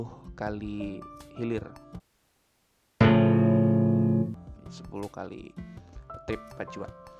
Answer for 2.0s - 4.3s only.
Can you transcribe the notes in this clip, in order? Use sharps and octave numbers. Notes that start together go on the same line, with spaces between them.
A2 C#3 F3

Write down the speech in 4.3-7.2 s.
10 kali trip pacuan.